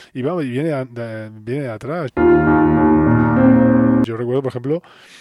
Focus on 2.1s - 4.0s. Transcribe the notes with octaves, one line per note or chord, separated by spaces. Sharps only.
D#2 F4
D#2
D#2
A#2
C4